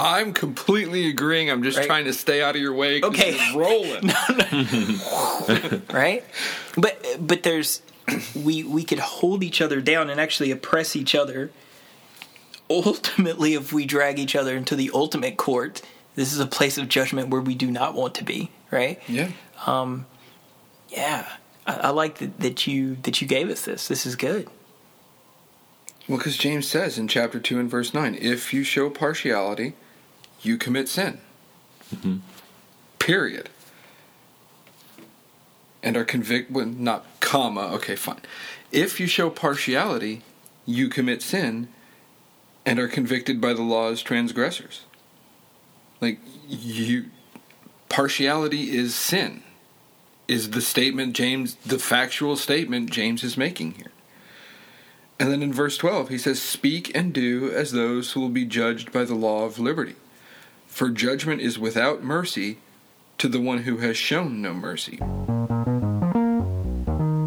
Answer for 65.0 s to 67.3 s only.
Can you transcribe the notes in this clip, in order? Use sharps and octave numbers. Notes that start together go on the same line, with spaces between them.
F#1
A#2
A#2
B2
G#2
F3
A#3
F#2
B1
D#2
D#3